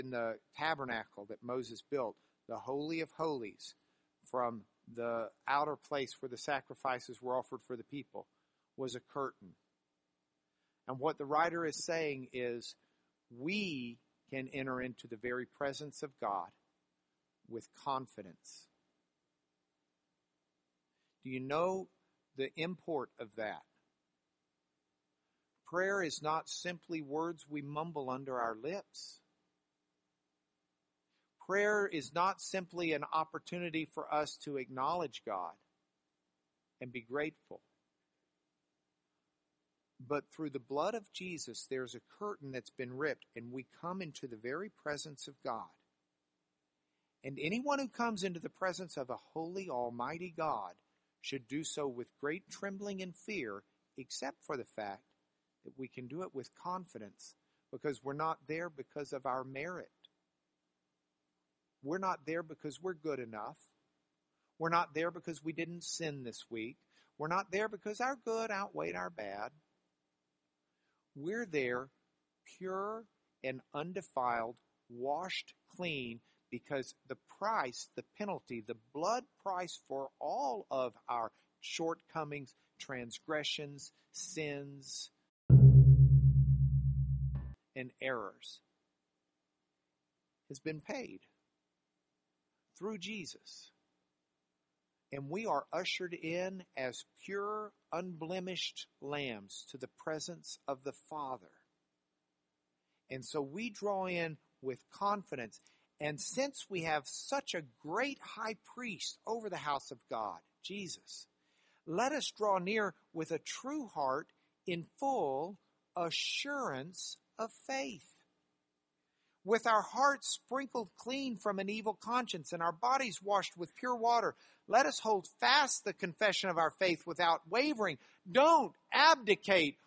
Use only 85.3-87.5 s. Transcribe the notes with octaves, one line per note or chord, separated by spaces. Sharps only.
C2 C#3